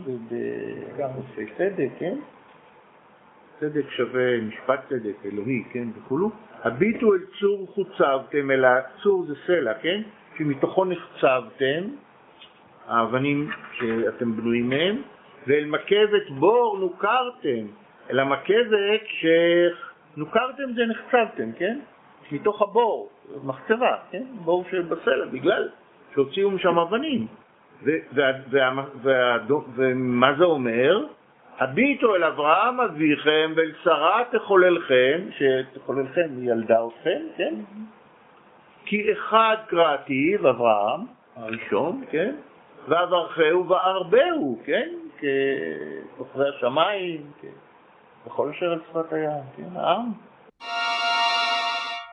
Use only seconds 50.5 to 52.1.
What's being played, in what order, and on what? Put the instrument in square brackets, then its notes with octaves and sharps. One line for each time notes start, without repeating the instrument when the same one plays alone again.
[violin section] F5 A#5 C#6 D6 E6 F6